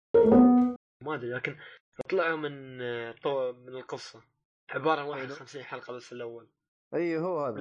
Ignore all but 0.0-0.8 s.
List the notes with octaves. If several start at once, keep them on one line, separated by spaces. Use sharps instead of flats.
A#4
A3
B3